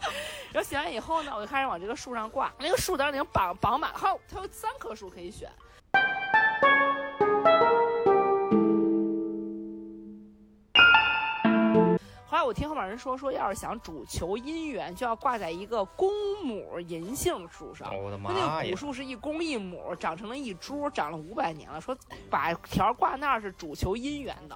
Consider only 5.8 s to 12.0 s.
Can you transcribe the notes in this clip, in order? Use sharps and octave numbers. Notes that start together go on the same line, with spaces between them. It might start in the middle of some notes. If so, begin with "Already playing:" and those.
G5
A5
C#5
G#4
E5
A#4
G4
G#3 E4 A4
F6 D#7 F7
A5
A3 E4
F3 A4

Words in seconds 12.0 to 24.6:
后来我听后面人说，说要是想主求姻缘，就要挂在一个公母银杏树上。我的妈那个古树是一公一母，长成了一株，长了五百年了。说把条挂那儿是主求姻缘的。